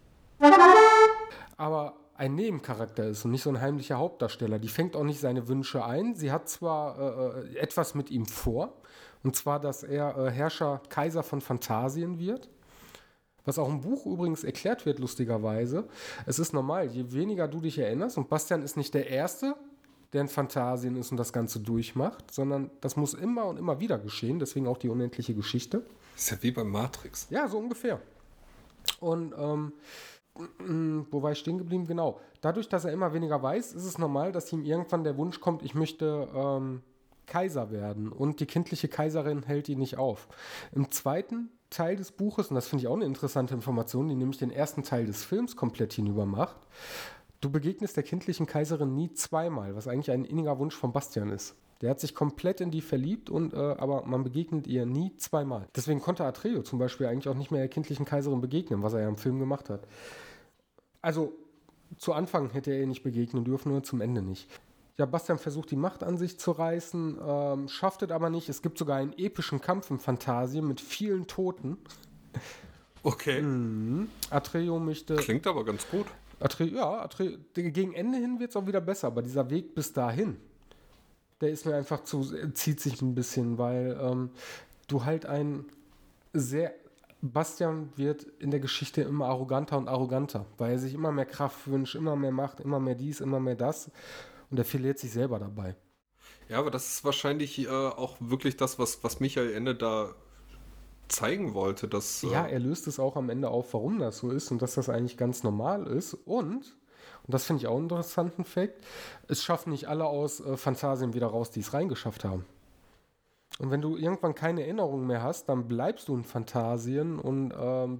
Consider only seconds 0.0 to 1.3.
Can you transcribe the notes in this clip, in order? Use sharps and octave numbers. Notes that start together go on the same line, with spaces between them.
D4
G4
F4
F#4
A4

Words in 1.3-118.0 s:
aber ein Nebencharakter ist und nicht so ein heimlicher Hauptdarsteller. Die fängt auch nicht seine Wünsche ein. Sie hat zwar äh, äh etwas mit ihm vor, und zwar, dass er äh, Herrscher, Kaiser von Phantasien wird was auch im Buch übrigens erklärt wird, lustigerweise. Es ist normal, je weniger du dich erinnerst, und Bastian ist nicht der Erste, der in Phantasien ist und das Ganze durchmacht, sondern das muss immer und immer wieder geschehen, deswegen auch die unendliche Geschichte. ist ja wie beim Matrix. Ja, so ungefähr. Und ähm, wo war ich stehen geblieben? Genau. Dadurch, dass er immer weniger weiß, ist es normal, dass ihm irgendwann der Wunsch kommt, ich möchte ähm, Kaiser werden. Und die kindliche Kaiserin hält ihn nicht auf. Im zweiten Teil des Buches, und das finde ich auch eine interessante Information, die nämlich den ersten Teil des Films komplett hinüber macht. Du begegnest der kindlichen Kaiserin nie zweimal, was eigentlich ein inniger Wunsch von Bastian ist. Der hat sich komplett in die verliebt, und, äh, aber man begegnet ihr nie zweimal. Deswegen konnte Atreo zum Beispiel eigentlich auch nicht mehr der kindlichen Kaiserin begegnen, was er ja im Film gemacht hat. Also zu Anfang hätte er ihr nicht begegnen dürfen, nur zum Ende nicht. Ja, Bastian versucht die Macht an sich zu reißen, ähm, schafft es aber nicht. Es gibt sogar einen epischen Kampf im Phantasien mit vielen Toten. Okay. Mhm. Atreo möchte. Klingt aber ganz gut. Atreo, ja, Atreo, gegen Ende hin wird es auch wieder besser, aber dieser Weg bis dahin, der ist mir einfach zu, zieht sich ein bisschen, weil ähm, du halt ein sehr. Bastian wird in der Geschichte immer arroganter und arroganter, weil er sich immer mehr Kraft wünscht, immer mehr Macht, immer mehr dies, immer mehr das und er verliert sich selber dabei. Ja, aber das ist wahrscheinlich äh, auch wirklich das, was, was Michael Ende da zeigen wollte. Dass, äh ja, er löst es auch am Ende auf, warum das so ist und dass das eigentlich ganz normal ist. Und, und das finde ich auch einen interessanten Fakt, es schaffen nicht alle aus äh, Phantasien wieder raus, die es reingeschafft haben. Und wenn du irgendwann keine Erinnerung mehr hast, dann bleibst du in Phantasien und ähm,